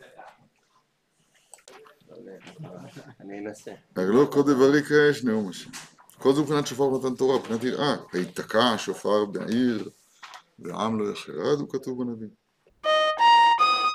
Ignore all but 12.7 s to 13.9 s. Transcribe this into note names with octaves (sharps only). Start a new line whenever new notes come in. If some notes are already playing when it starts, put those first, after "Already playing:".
D#5
A#5
D#6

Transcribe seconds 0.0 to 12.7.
אני אנסה. לא כל דברי כאש נאום השם. כל זה מבחינת שופר ונתן תורה, מבחינת יראה. ויתקע השופר בעיר, ועם לא יחרד, הוא כתוב בנביא.